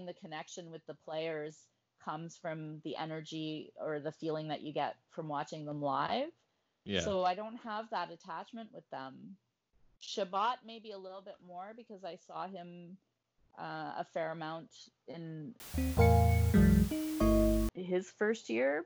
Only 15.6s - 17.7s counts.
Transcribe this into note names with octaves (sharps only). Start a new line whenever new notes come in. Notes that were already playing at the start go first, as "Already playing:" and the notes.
D#2 C4
E2 A2 A#4 F5 G#5 C#7
B1 F#2 E3 F#3 G#3
D#4
G1 A3 E4 D#5 C#6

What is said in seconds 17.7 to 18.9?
his first year,